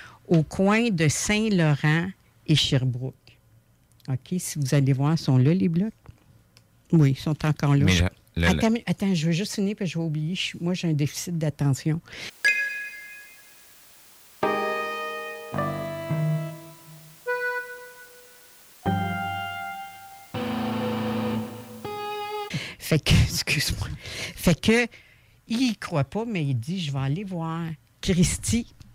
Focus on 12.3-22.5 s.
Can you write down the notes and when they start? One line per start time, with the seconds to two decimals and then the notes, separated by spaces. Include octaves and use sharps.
12.45 G#6 C7 D#7
14.43 G#3 D#4 G4 G#4 A#4 D#5
15.54 G1 E4 D5
16.10 D#3
17.27 B4
18.86 G2 F3 G3 F5 G5
20.35 A2 B3
21.85 G#4